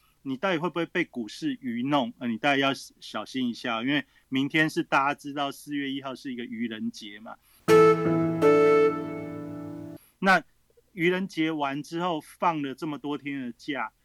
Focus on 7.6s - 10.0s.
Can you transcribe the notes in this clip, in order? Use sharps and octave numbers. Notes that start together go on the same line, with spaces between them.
E3 A4
E3
D4 A4